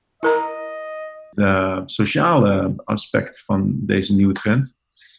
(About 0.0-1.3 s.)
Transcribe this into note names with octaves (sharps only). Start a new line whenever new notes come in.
E4 A#4 D#5 A#5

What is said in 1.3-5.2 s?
de sociale aspect van deze nieuwe trend.